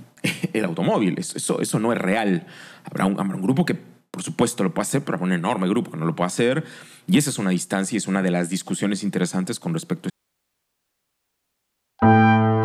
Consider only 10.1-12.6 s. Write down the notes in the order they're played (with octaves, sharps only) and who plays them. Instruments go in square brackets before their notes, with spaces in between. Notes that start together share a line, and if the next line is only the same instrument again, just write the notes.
[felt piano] A2 [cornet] G5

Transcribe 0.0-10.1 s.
el automóvil. Eso, eso no es real. Habrá un, habrá un grupo que por supuesto lo puede hacer, pero un enorme grupo que no lo puede hacer. Y esa es una distancia y es una de las discusiones interesantes con respecto a